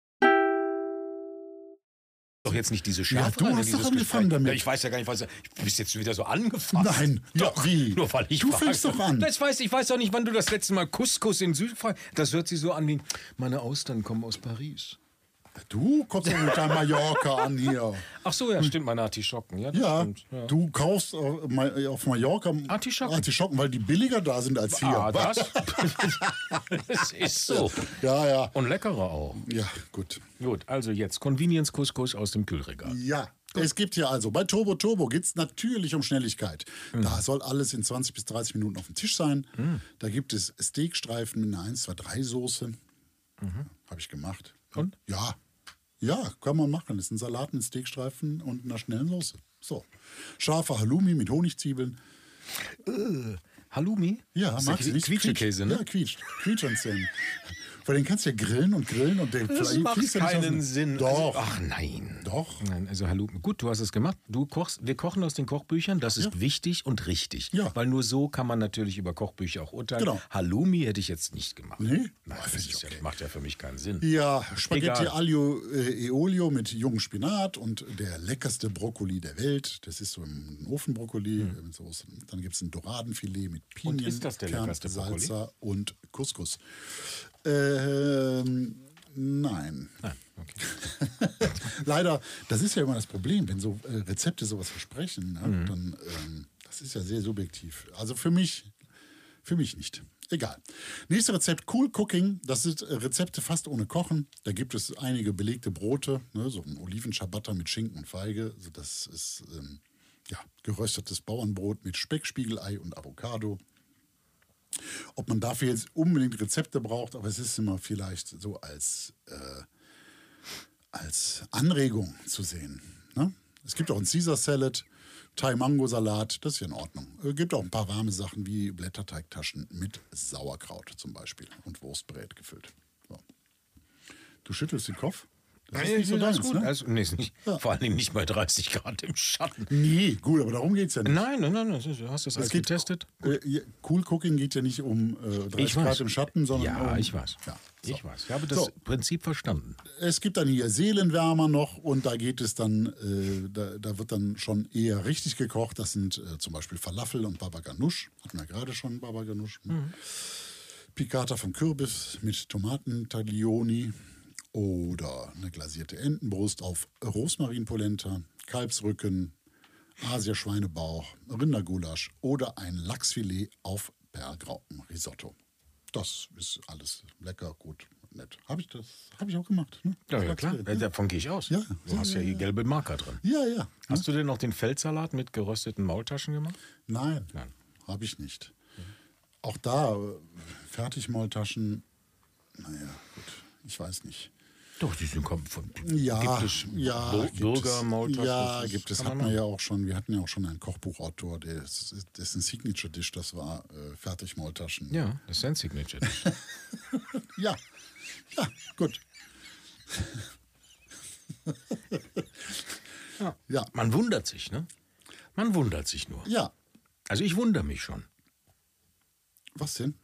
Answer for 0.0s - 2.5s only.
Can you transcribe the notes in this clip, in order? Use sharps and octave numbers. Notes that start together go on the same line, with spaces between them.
E4 G4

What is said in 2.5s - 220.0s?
doch jetzt nicht diese Ja, Schärfe du rein in hast doch angefangen damit. Ja, ich weiß ja gar nicht, was. Du bist jetzt wieder so angefasst. Nein, ja, doch. wie? Nur weil ich Du frage. fängst doch an. Das weiß, ich weiß doch nicht, wann du das letzte Mal Couscous in Südfrankreich. Das hört sich so an wie meine Austern kommen aus Paris. Du kommst doch mit deinem Mallorca an hier. Ach so, ja, stimmt, meine Artischocken. Ja, das Ja, stimmt. Ja. du kaufst auf Mallorca Artischocken. Artischocken, weil die billiger da sind als hier. Ah, das? das ist so. Ja, ja. Und leckerer auch. Ja, gut. Gut, also jetzt Convenience Couscous aus dem Kühlregal. Ja. Es gibt hier also, bei Turbo Turbo geht es natürlich um Schnelligkeit. Mhm. Da soll alles in 20 bis 30 Minuten auf dem Tisch sein. Da gibt es Steakstreifen mit einer 1, 2, 3 Soße. Habe ich gemacht. Mhm. Und? Ja. Ja, kann man machen. Das ist ein Salat mit Steakstreifen und einer schnellen Soße. So. Scharfer Halloumi mit Honigzwiebeln. Halloumi? Ja, magst du nicht? Quietschekäse, ne? Ja, quietscht. Quietschanzähne. Weil den kannst du ja grillen und grillen und der Das macht keinen Sinn. Doch. Also, ach nein. Doch. Nein, also Halloumi. Gut, du hast es gemacht. Du kochst, wir kochen aus den Kochbüchern. Das ist Ja. wichtig und richtig. Ja. Weil nur so kann man natürlich über Kochbücher auch urteilen. Genau. Halloumi hätte ich jetzt nicht gemacht. Nee? Nein, Ja, das ist ja, okay. macht ja für mich keinen Sinn. Ja, Spaghetti. Aglio äh, e Olio mit jungem Spinat und der leckerste Brokkoli der Welt. Das ist so ein Ofenbrokkoli mit Soße. Dann gibt es ein Doradenfilet mit Pinien, Hm. ist das der Kern, leckerste Brokkoli? Salsa und Couscous. Ähm, nein. Nein, okay. Leider, das ist ja immer das Problem, wenn so äh, Rezepte sowas versprechen, ne, Mhm. dann ähm, das ist ja sehr subjektiv. Also für mich, für mich nicht. Egal. Nächstes Rezept, Cool Cooking. Das sind äh, Rezepte fast ohne Kochen. Da gibt es einige belegte Brote, ne, so ein Olivenschabatter mit Schinken und Feige. Also das ist ähm, ja, geröstetes Bauernbrot mit Speck, Spiegelei und Avocado. Ob man dafür jetzt unbedingt Rezepte braucht, aber es ist immer vielleicht so als äh, als Anregung zu sehen. Ne? Es gibt auch einen Caesar Salad, Thai-Mango-Salat, das ist ja in Ordnung. Es gibt auch ein paar warme Sachen wie Blätterteigtaschen mit Sauerkraut zum Beispiel und Wurstbrät gefüllt. So. Du schüttelst den Kopf? Das ist nicht so deins, gut. ne? Also, nee, ist nicht, Ja. Vor allem nicht bei 30 Grad im Schatten. Nee, gut, aber darum geht es ja nicht. Nein, nein, nein, du hast das Es alles geht, getestet. Äh, cool Cooking geht ja nicht um äh, 30 Grad im Schatten, sondern Ja, um, ich weiß. Ja, so. Ich weiß. Ich habe das So. Prinzip verstanden. Es gibt dann hier Seelenwärmer noch und da geht es dann, äh, da, da wird dann schon eher richtig gekocht. Das sind äh, zum Beispiel Falafel und Baba Ganoush. Hatten wir gerade schon Baba Ganoush. Piccata vom Kürbis mit Tomatentaglioni oder eine glasierte Entenbrust auf Rosmarinpolenta, Kalbsrücken, Asia-Schweinebauch, Rindergulasch oder ein Lachsfilet auf Perlgraupenrisotto. Das ist alles lecker, gut, nett. Habe ich das? Habe ich auch gemacht. Ne? Ja, ja klar. Äh, Davon gehe ich aus. Ja. Du hast ja hier gelbe Marker drin. Ja, ja. Hast du denn noch den Feldsalat mit gerösteten Maultaschen gemacht? Nein, Nein. habe ich nicht. Auch da, äh, Fertigmaultaschen, naja, gut, ich weiß nicht. Doch, die sind kommen von. Ja, gibt es ja, Bur- Bürgermaultaschen? es, ja, gibt es. Hatten wir ja auch schon. Wir hatten ja auch schon einen Kochbuchautor, der ist, das ist ein Signature-Dish, das war äh, Fertigmaultaschen. Ja, das ist ein Signature. ja, ja, gut. ja. Ja. Man wundert sich, ne? Man wundert sich nur. Ja, Also ich wundere mich schon. Was denn?